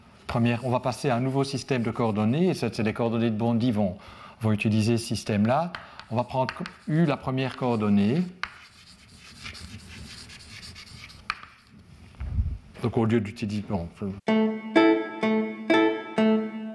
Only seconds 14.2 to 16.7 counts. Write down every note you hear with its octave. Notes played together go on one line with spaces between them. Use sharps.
A3
E4 A4
A3
E4 A4
A3